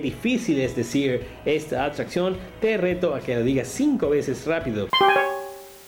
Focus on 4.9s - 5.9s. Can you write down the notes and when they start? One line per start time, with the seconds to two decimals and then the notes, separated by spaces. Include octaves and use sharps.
4.93 C6
5.01 G4
5.08 G#5
5.16 C#5